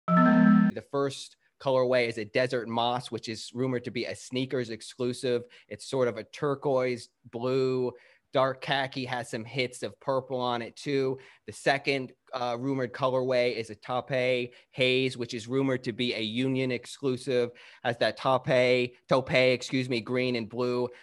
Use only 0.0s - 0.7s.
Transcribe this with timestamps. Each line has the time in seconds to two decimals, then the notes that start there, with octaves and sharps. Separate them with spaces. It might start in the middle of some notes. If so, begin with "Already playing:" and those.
0.08 F3
0.17 B3
0.26 G#3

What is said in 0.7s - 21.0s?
The first colorway is a desert moss, which is rumored to be a sneakers exclusive. It's sort of a turquoise blue dark khaki has some hits of purple on it too. The second uh, rumored colorway is a Tape Haze, which is rumored to be a Union exclusive. Has that Tape Tope, excuse me, green and blue.